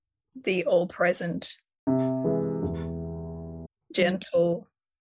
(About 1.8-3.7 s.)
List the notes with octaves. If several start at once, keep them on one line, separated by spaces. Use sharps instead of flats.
C3
E3 G#3
E2